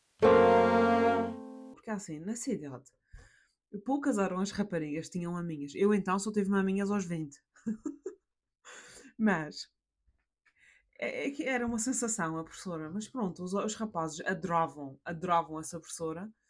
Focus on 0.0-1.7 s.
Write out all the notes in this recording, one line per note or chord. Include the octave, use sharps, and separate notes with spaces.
F#2 A3 A#3 C4